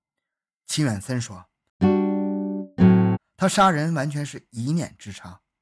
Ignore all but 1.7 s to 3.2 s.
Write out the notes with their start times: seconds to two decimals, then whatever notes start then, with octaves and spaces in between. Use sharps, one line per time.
1.81 G3 D4 F#4
2.78 A2 F#3 C4